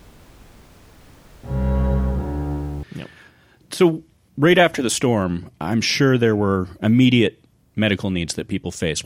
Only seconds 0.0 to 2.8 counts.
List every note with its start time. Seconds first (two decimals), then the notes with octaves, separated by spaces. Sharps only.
1.44 C2 C#3
2.15 D2